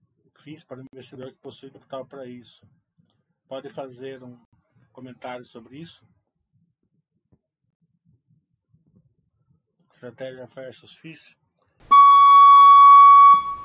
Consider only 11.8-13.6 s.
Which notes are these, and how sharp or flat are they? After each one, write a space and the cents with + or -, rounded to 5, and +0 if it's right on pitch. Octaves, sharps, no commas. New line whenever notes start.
C#6 +25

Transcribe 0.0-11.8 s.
FIIs para o investidor que possui capital para isso. Pode fazer um comentários sobre isso? Estratégia versus FIIs?